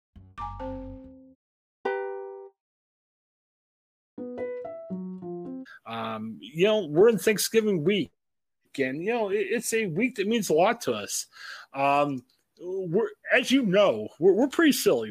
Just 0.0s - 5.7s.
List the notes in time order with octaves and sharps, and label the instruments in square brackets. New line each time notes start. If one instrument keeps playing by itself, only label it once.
[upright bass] F#2
[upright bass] F#1 G2 [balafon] G#5 A#5 D6
[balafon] C4 C5 A5
[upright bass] E2
[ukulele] G4 B4 A#5
[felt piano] B3
B4
E5
F#3
F3
C4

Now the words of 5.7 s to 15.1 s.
Um, you know, we're in Thanksgiving week, and you know, it, it's a week that means a lot to us. Um, we're, as you know, we're, we're pretty silly.